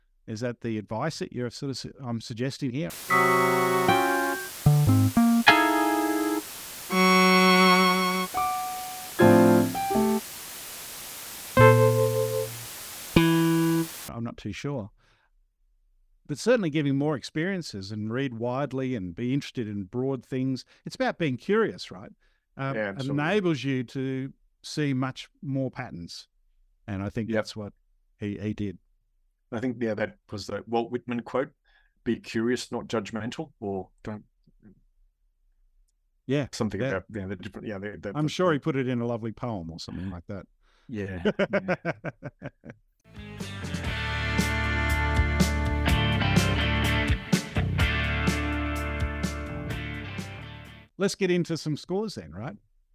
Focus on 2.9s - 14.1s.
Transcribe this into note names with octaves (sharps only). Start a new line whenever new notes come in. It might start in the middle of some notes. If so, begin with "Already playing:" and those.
C3 F#3 F#4 C#6 D#6 E6 B6
C#4 F4 G5
D3
G#2 C4
A#3
D#4 E4 G#4 A4 F5 G#5
F#3 C#6
F#5 D6
A2 F3 C4 D4 F4 G#6
G5
A3 G4
A#2 B3 A4 C5
E3